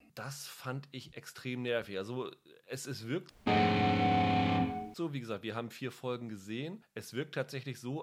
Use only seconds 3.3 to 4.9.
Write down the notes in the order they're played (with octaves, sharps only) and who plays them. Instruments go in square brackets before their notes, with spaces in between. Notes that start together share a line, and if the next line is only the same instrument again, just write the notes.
[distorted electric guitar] F2 G#2 [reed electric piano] A3 D#4 G#4 [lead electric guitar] C4 D4 [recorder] F#5